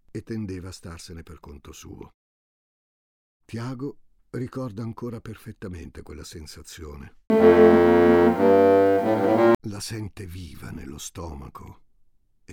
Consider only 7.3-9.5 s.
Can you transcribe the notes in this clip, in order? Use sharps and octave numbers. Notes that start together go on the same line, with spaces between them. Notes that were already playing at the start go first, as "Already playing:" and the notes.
Already playing: A3
F2
A#3
G2
A2 A#3
G2
A2
A#2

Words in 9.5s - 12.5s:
la sente viva nello stomaco e